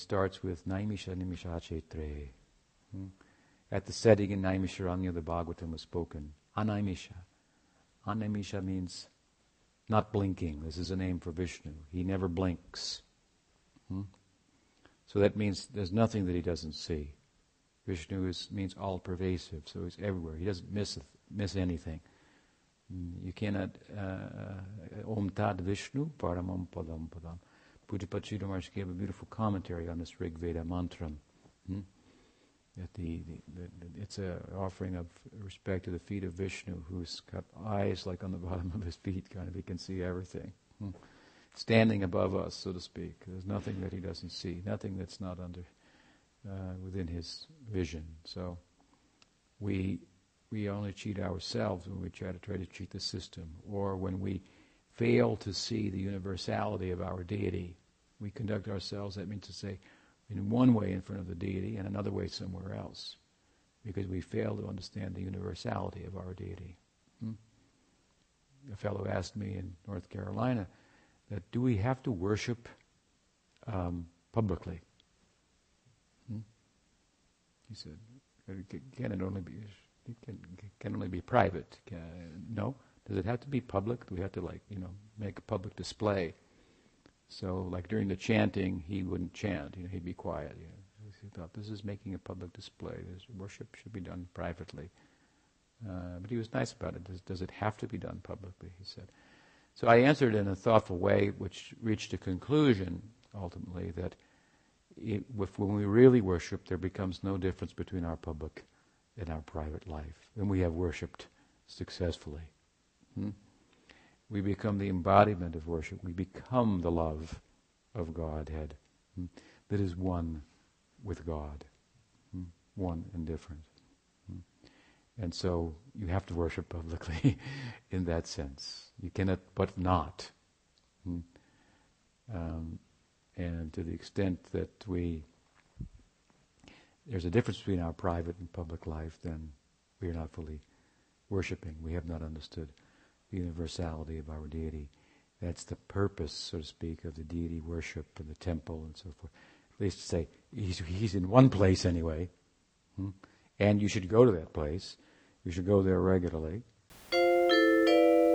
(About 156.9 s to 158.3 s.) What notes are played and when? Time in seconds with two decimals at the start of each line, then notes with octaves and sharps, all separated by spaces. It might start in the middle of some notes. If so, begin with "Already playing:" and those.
157.12 F4 C5 F5
157.50 E4 A4 C5
157.87 E4 B4 D5 F5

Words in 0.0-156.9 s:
starts with Naimisha Nimishachetre. Hmm? At the setting in Naimisharanya, the Bhagavatam was spoken Animisha. Animisha means not blinking. This is a name for Vishnu. He never blinks. Hmm? So that means there's nothing that he doesn't see. Vishnu is, means all pervasive, so he's everywhere. He doesn't miss miss anything. Hmm, you cannot uh, Om Tad Vishnu Paramam Padam Padam. Pujapachita Maharaj gave a beautiful commentary on this Rig Veda mantra. Hmm? That the, the, the, it's an offering of respect to the feet of Vishnu, who's got eyes like on the bottom of his feet, kind of he can see everything. Hmm. Standing above us, so to speak. There's nothing that he doesn't see, nothing that's not under uh, within his vision. So we we only cheat ourselves when we try to try to cheat the system, or when we fail to see the universality of our deity. We conduct ourselves, that means to say, in one way in front of the deity and another way somewhere else, because we fail to understand the universality of our deity. Hmm? A fellow asked me in North Carolina that do we have to worship um, publicly? Hmm? He said, can it only be it can, can only be private? Can, no. Does it have to be public? Do we have to like you know make a public display? So, like during the chanting, he wouldn't chant. You know, he'd be quiet. You know. He thought this is making a public display. This worship should be done privately. Uh, but he was nice about it. Does, does, it have to be done publicly? He said. So I answered in a thoughtful way, which reached a conclusion ultimately that it, if, when we really worship, there becomes no difference between our public and our private life. and we have worshipped successfully. Hmm? We become the embodiment of worship. We become the love of Godhead hmm, that is one with God, hmm, one and different. Hmm. And so you have to worship publicly in that sense. You cannot but not. Um, and to the extent that we, there's a difference between our private and public life, then we are not fully worshiping. We have not understood the universality of our deity. That's the purpose, so to speak, of the deity worship and the temple and so forth. At least to say, he's, he's in one place anyway, hmm? and you should go to that place. You should go there regularly,